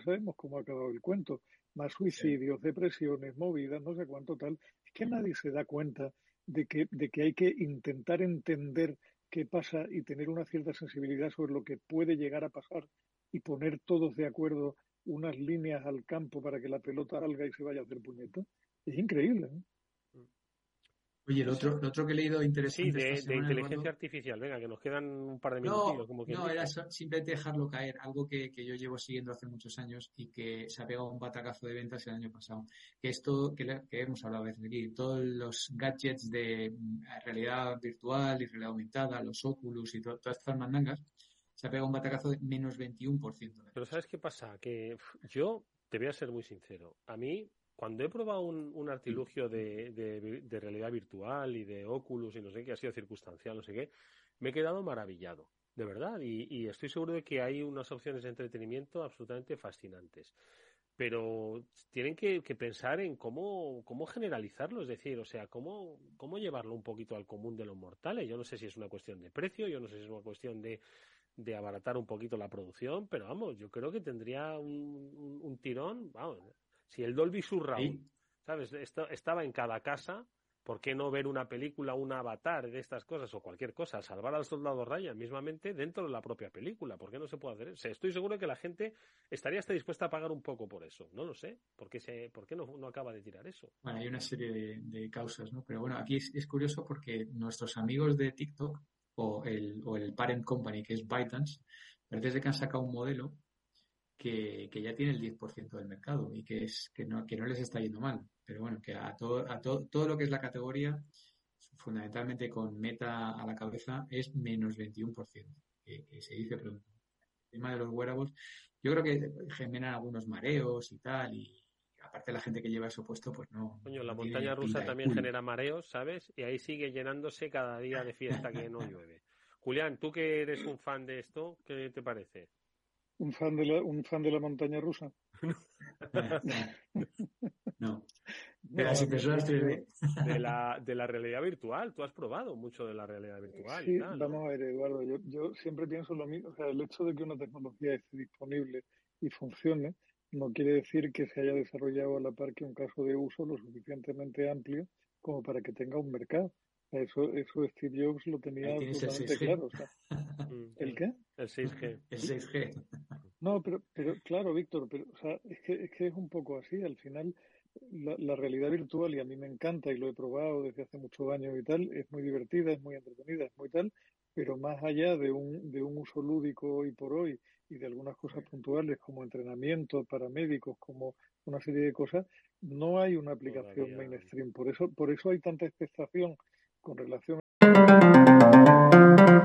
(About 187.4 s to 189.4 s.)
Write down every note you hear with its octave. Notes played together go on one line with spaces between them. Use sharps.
G#3
G3
G3
F3
C3
C3
A#2
C3
D3
F3
G3
F3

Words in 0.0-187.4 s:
sabemos cómo ha acabado el cuento. Más suicidios, depresiones, movidas, no sé cuánto tal. Es que nadie se da cuenta de que, de que hay que intentar entender qué pasa y tener una cierta sensibilidad sobre lo que puede llegar a pasar y poner todos de acuerdo unas líneas al campo para que la pelota salga y se vaya a hacer puñeta. Es increíble. ¿eh? Oye, el otro, el otro que he leído interesante. Sí, de, inteligencia artificial. Venga, que nos quedan un par de minutos. No, no era simplemente dejarlo caer. Algo que, que, yo llevo siguiendo hace muchos años y que se ha pegado un batacazo de ventas el año pasado. Que esto que, que hemos hablado a veces aquí, todos los gadgets de mm, realidad virtual y realidad aumentada, los Oculus y todas estas mandangas, se ha pegado un batacazo de menos 21%. Pero ¿sabes qué pasa? Que yo te voy a ser muy sincero. A mí cuando he probado un, artilugio de, de, realidad virtual y de Oculus y no sé qué, ha sido circunstancial, no sé qué, me he quedado maravillado, de verdad. Y, estoy seguro de que hay unas opciones de entretenimiento absolutamente fascinantes. Pero tienen que, pensar en cómo, cómo generalizarlo, es decir, o sea, cómo, cómo llevarlo un poquito al común de los mortales. Yo no sé si es una cuestión de precio, yo no sé si es una cuestión de, de abaratar un poquito la producción, pero vamos, yo creo que tendría un, un tirón, vamos, si el Dolby Surround, ¿sabes? estaba en cada casa, ¿por qué no ver una película, un avatar de estas cosas o cualquier cosa, salvar al soldado Ryan mismamente dentro de la propia película? ¿Por qué no se puede hacer eso? estoy seguro que la gente estaría hasta dispuesta a pagar un poco por eso. No lo sé. ¿Por qué, se, por qué no, no acaba de tirar eso? Bueno, hay una serie de, causas, ¿no? Pero bueno, aquí es, curioso porque nuestros amigos de TikTok o el, o el parent company que es ByteDance, parece que han sacado un modelo que, ya tiene el 10% del mercado y que es que no, que no les está yendo mal. Pero bueno, que a todo, a todo, todo lo que es la categoría, fundamentalmente con meta a la cabeza, es menos 21%, que, que se dice, pero el tema de los wearables, yo creo que generan algunos mareos y tal, y aparte la gente que lleva eso puesto, pues no. Coño, la montaña rusa también genera mareos, ¿sabes? Y ahí sigue llenándose cada día de fiesta que no llueve. Julián, tú que eres un fan de esto, ¿qué te parece? Un fan de la, un fan de la montaña rusa. no. de las impresoras 3D. De la, de la realidad virtual. Tú has probado mucho de la realidad virtual. Sí, vamos a ver, Eduardo. Yo, yo siempre pienso lo mismo. O sea, el hecho de que una tecnología esté disponible y funcione no quiere decir que se haya desarrollado a la par que un caso de uso lo suficientemente amplio como para que tenga un mercado. Eso, eso Steve Jobs lo tenía totalmente claro. O sea, ¿El qué? El 6G. El 6G. No, pero, pero claro, Víctor, pero o sea, es, que, es que es un poco así. Al final, la, la, realidad virtual, y a mí me encanta y lo he probado desde hace muchos años y tal, es muy divertida, es muy entretenida, es muy tal, pero más allá de un, de un uso lúdico hoy por hoy y de algunas cosas puntuales como entrenamiento para médicos, como una serie de cosas, no hay una aplicación mainstream. Por eso, por eso hay tanta expectación con relación